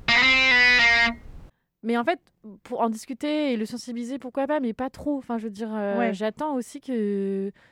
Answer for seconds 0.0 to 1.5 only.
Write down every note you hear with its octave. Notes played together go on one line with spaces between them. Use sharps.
A#3
B3
C4
B3
A#3